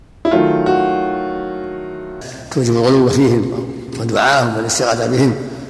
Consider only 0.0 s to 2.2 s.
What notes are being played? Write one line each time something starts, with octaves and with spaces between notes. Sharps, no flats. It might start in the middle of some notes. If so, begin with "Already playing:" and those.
E4
D#3 F#3 A3 F4
F#4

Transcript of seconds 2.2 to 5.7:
توجب الغلو فيهم ودعاهم والاستغاثة بهم